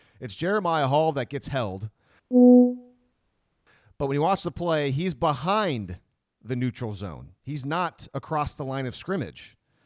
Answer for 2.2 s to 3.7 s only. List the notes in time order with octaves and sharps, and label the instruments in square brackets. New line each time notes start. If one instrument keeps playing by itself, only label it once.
[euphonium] B3